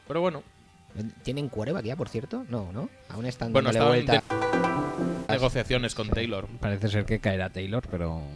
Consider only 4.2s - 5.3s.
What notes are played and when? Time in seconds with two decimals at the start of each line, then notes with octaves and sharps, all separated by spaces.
4.30 A2 G4 B4
4.41 G4 B4
4.53 F3 C4 G4 B4
4.64 E4 G4
4.76 D3
4.98 F3 C4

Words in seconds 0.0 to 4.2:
Pero bueno, ¿Tienen quarterback ya, por cierto? No, ¿no? Aún están bueno, estaban de vueltas.